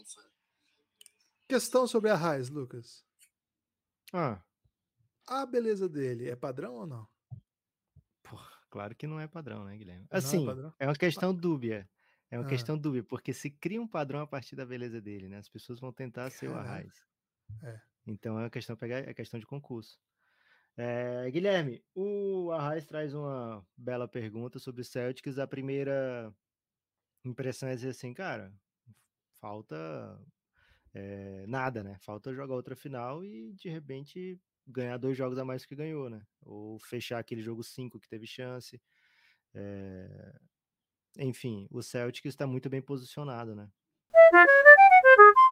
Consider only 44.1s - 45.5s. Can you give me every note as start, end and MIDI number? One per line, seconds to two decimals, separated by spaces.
44.14 44.27 76
44.32 44.45 65
44.46 44.63 73
44.64 44.73 74
44.76 44.86 79
44.90 44.98 78
45.03 45.13 72
45.17 45.29 68
45.35 45.45 84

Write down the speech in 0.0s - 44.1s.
sabe? Questão sobre a Raiz, Lucas. Ah. A beleza dele é padrão ou não? Pô, claro que não é padrão, né, Guilherme? Assim, é, é, uma questão dúbia. É uma ah. questão dúbia, porque se cria um padrão a partir da beleza dele, né? As pessoas vão tentar Caramba. ser o Arraiz. É. Então é uma questão pegar, é questão de concurso. É, Guilherme, o Arraiz traz uma bela pergunta sobre Celtics. A primeira impressão é dizer assim, cara, falta é, nada, né? Falta jogar outra final e de repente ganhar dois jogos a mais que ganhou, né? Ou fechar aquele jogo 5 que teve chance. É... Enfim, o Celtic está muito bem posicionado, né?